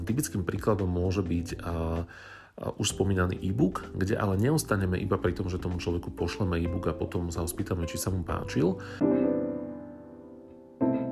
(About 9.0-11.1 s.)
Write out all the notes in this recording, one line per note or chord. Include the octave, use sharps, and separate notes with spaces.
E2 C3 E3 G3 D4
C4
B3 D4
C2 B2 A3 C4 E4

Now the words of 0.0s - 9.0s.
Typickým príkladom môže byť a, už spomínaný e-book, kde ale neostaneme iba pri tom, že tomu človeku pošleme e-book a potom sa ho spýtame, či sa mu páčil,